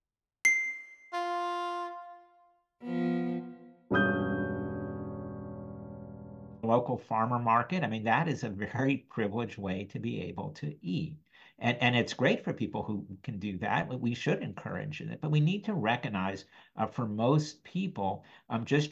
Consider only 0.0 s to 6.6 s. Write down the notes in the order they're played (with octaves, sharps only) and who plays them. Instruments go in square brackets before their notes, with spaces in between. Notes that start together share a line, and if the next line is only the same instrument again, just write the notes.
[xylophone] C7
[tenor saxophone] F4
[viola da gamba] F3 B3
[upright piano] E1 G2 C#4 D#6 G6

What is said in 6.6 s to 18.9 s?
local farmer market. I mean, that is a very privileged way to be able to eat. And, and it's great for people who can do that. We should encourage it, but we need to recognize uh, for most people, um, just